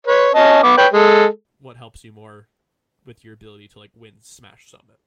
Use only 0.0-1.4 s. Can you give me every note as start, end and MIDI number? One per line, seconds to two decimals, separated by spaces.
0.07 0.30 71
0.07 0.30 73
0.35 0.59 61
0.35 0.59 75
0.35 0.59 81
0.63 0.75 59
0.63 0.75 71
0.63 0.75 86
0.77 0.87 71
0.77 0.87 73
0.77 0.87 79
0.93 1.26 56
0.93 1.26 69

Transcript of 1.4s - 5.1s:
what helps you more with your ability to like win Smash Summit,